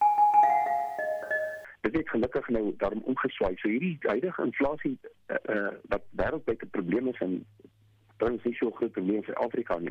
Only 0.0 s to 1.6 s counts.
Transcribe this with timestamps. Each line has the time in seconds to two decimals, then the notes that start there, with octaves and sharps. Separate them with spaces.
0.01 G#5
0.18 G#5
0.34 G#5
0.43 F5
0.50 F#5
0.66 F5
0.99 D#5
1.23 C#5
1.31 D#5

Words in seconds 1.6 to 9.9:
Dit het gelukkig nou daarom omgeswaai. So hierdie huidige inflasie uh, uh wat wêreldwyd 'n probleem is en dan is so groot probleem vir Afrika nie.